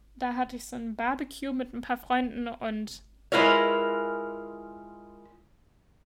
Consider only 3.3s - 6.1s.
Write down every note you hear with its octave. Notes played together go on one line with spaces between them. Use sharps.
G#3 E4 F4 A#4 B4 C#5